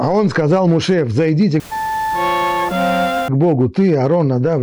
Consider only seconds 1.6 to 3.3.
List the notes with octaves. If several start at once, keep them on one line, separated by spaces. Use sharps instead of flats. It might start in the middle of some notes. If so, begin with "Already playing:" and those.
A5
F3 C#5
F#3 C4 F5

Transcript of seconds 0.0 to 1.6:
а он сказал Мушев, зайдите